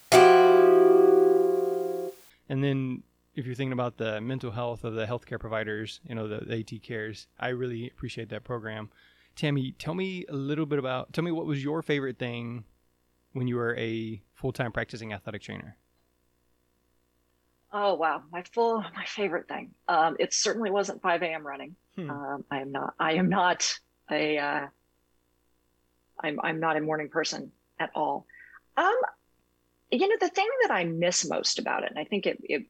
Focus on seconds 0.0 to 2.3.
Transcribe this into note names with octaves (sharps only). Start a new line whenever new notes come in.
F3 E4 F#4 G4